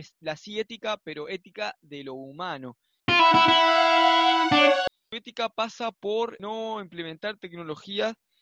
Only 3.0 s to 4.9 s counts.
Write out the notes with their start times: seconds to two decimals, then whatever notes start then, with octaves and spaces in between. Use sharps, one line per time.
3.09 F4
3.19 E4 F#5
3.34 E4
3.48 E4
3.63 F5
4.07 F#5
4.52 D4 C#5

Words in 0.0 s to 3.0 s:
la sí ética, pero ética de lo humano.